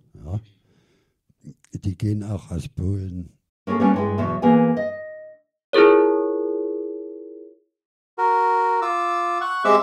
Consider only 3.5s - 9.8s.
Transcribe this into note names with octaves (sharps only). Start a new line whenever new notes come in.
A#3 C#4 G#4 A4
G3 A#3 B3 C#4 D4
G2 G#3 E4
E2 B2 F#3 E5
E3 A#3 B3 G#4 G#5
D#5
E4 F4 G#4 A#4 C#5
F#4 A#4
F4 D6 E6
F#5 C#6
G#3 C4 G4 E5 D6 E6